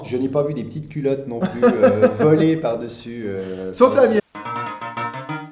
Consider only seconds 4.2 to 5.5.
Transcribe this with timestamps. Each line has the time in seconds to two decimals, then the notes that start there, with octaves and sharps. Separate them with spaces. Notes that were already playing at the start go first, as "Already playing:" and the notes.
4.35 G#2
4.45 A#2
4.56 A#2
4.66 G#2
4.81 A#2
4.97 A#2
5.13 C3
5.29 D#3